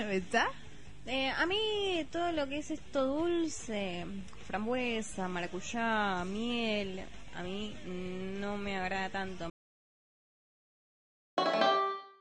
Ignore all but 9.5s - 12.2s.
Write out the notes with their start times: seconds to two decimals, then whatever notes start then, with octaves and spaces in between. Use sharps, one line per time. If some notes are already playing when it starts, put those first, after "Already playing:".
11.38 F#4
11.46 E4
11.53 A3
11.61 G4